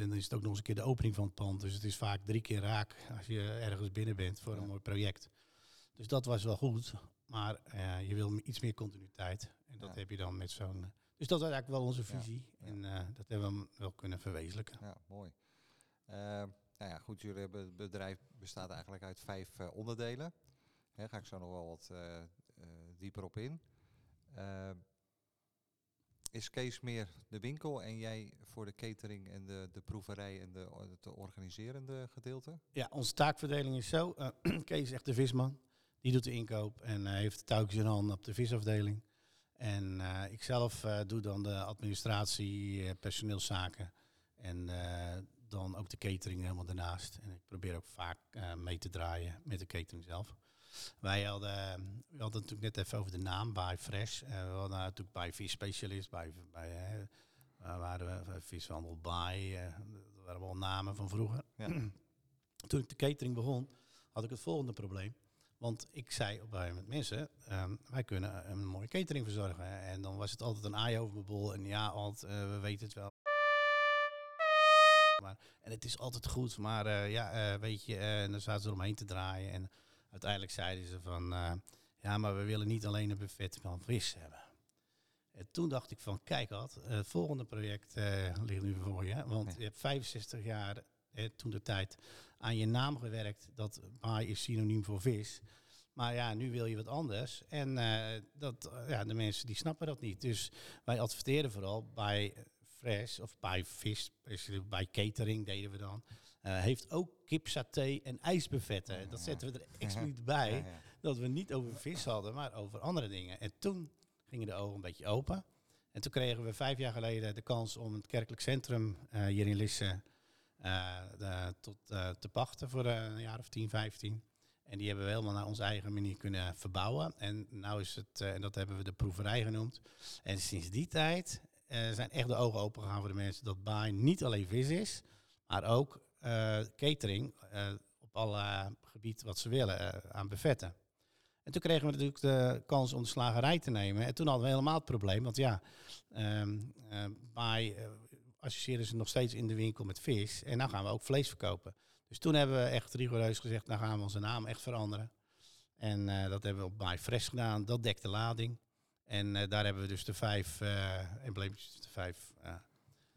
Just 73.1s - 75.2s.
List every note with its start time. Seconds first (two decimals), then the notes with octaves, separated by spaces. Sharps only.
73.29 D5
74.42 D#5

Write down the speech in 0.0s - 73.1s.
En dan is het ook nog eens een keer de opening van het pand. Dus het is vaak drie keer raak als je ergens binnen bent voor een mooi project. Dus dat was wel goed. Maar uh, je wil iets meer continuïteit. En dat heb je dan met zo'n... Dus dat was eigenlijk wel onze visie. En uh, dat hebben we wel kunnen verwezenlijken. Ja, mooi. Uh, nou ja, goed, jullie hebben, het bedrijf bestaat eigenlijk uit vijf onderdelen. Daar ga ik zo nog wel wat dieper op in is Kees meer de winkel en jij voor de catering en de, de proeverij en de, het organiserende gedeelte? Ja, onze taakverdeling is zo. Uh, Kees is echt de visman. Die doet de inkoop en uh, heeft de touwtjes in handen op de visafdeling. En uh, ik zelf doe dan de administratie, personeelszaken en dan ook de catering helemaal daarnaast. En ik probeer ook vaak mee te draaien met de catering zelf. Wij hadden, we hadden natuurlijk net even over de naam, bij Fresh. Uh, we hadden natuurlijk bij Vis Specialist, bij, bij uh, waren we vishandel bij. Uh, dat waren wel namen van vroeger. Ja. Toen ik de catering begon, had ik het volgende probleem. Want ik zei op een moment, mensen, ehm, wij kunnen een mooie catering verzorgen. En dan was het altijd een aai over mijn bol. En ja, uh, we weten het wel.